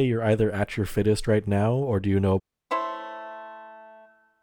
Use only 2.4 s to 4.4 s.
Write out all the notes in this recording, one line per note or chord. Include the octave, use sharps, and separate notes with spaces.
A3 E4 C5 C#5